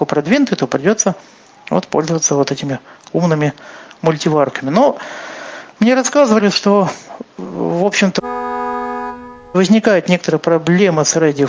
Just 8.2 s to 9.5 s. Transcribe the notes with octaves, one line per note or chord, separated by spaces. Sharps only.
B3 G#4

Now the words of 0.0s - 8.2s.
продвинутый, то придется вот пользоваться вот этими умными мультиварками. Но мне рассказывали, что, в общем-то,